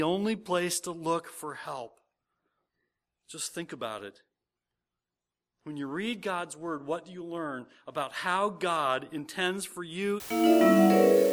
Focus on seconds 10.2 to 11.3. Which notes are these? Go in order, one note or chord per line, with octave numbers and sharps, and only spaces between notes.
A#3 E4 A4 F5
D#4 F4 A4 D5 E5
G3 B3 C#4 E4 E5 E6
F#5
C#4 G#4 A#4 B4 C#5 D5
A4 C#5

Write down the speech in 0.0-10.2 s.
only place to look for help. Just think about it. When you read God's Word, what do you learn about how God intends for you